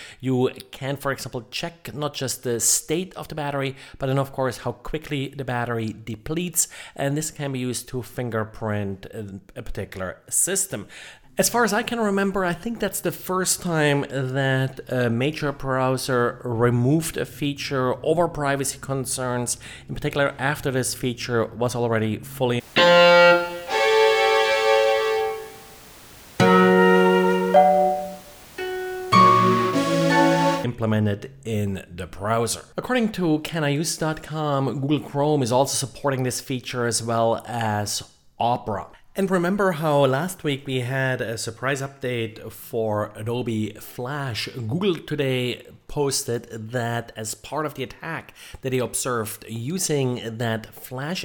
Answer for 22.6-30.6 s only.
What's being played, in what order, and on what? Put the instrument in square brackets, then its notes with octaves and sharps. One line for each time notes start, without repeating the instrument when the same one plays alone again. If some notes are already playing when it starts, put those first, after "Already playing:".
[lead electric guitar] F4 C5
[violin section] G4 A4 C#5
[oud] F#3 [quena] A#4
[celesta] D5 F#5
[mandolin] F#4
[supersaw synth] A#2 F#3 [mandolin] D#4 C#6 D6
[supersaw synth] E3 C#4 C#5
[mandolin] F#5 A5